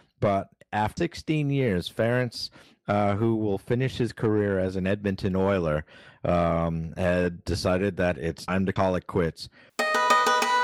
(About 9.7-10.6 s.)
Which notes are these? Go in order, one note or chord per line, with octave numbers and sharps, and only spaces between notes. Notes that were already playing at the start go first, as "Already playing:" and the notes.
D#5
B4
D#5
B4
B4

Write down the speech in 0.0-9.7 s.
But after 16 years, Ference, uh, who will finish his career as an Edmonton Oiler, um, had decided that it's time to call it quits.